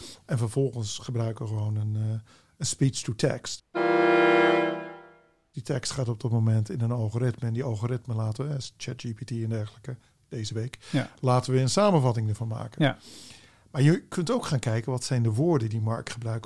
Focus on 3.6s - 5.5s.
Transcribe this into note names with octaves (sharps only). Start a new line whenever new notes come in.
E3 G3 A#3 F4